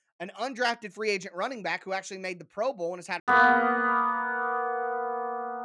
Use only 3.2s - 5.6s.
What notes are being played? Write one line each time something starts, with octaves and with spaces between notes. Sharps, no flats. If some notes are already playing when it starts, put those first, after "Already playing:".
A#3 B3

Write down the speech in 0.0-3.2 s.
an undrafted free agent running back who actually made the Pro Bowl and has had